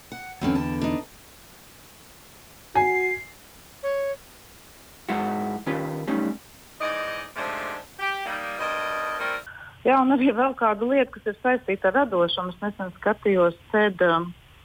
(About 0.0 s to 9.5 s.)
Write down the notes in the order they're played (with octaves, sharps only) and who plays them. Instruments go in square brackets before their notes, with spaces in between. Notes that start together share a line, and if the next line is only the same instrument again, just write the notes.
[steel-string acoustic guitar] F#5
[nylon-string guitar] E2 D3 [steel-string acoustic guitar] F#3 C4 C#4
[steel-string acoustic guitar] A5
D4 D#4
[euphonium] F#4 [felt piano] G#5 [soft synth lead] C7
[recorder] C#5
[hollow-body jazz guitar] G#2 G#3 E4 F#4
D#3 C#4 F4 G4 B4
G3 A3 C#4 D#4
[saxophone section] G#2 E3 D#4 D5 D#5
G#2 C3 F3 G#3 A3 D4
G4
G3 A#3 D#4
G2 B2 A#4 D#5
G3 A3 C4 E4 A#4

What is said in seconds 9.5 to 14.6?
Jā, un arī vēl kāda lieta, kas ir saistīta ar radošumu. Es nesen skatījos CED um,